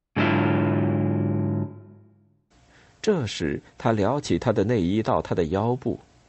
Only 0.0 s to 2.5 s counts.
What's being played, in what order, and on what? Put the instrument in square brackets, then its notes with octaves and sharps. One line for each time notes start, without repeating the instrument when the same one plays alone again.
[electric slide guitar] G#2 D3 F#3 C#4 E4 F4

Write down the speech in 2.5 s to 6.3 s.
这时，他撩起他的内衣到他的腰部，